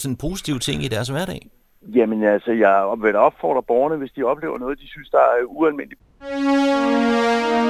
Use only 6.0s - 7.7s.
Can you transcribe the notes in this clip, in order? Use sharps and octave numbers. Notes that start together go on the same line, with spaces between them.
C#4
A#3
D#4